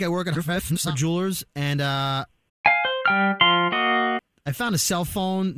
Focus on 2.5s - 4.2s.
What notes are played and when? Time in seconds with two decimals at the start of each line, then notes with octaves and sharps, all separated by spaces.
2.66 F5 G#5
2.85 C5
3.06 G3 G5 F6
3.41 F3 F5 C6
3.72 A#3 F#4 D#5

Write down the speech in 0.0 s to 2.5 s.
I work at F- Jewelers, and uh,